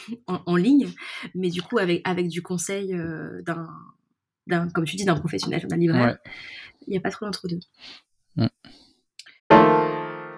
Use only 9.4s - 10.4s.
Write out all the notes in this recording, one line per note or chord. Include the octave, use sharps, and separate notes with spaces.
D#3 F3 A3 A#3